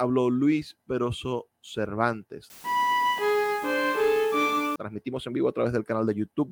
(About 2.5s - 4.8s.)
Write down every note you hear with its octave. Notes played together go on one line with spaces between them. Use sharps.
B5
G#4
D4 C5
G#4 A4
D4 D6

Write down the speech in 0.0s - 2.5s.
habló Luis Peroso Cervantes.